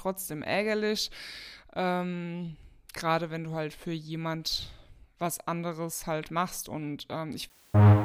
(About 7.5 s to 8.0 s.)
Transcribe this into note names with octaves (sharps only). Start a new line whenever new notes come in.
G#2